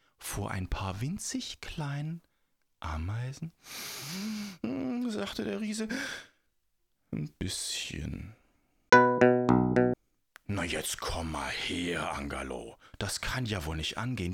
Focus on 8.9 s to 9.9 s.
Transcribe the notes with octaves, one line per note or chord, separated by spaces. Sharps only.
B2 B4
B2
B1
B2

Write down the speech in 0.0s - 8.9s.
vor ein paar winzig kleinen Ameisen? Hm, sagte der Riese. Ein bisschen.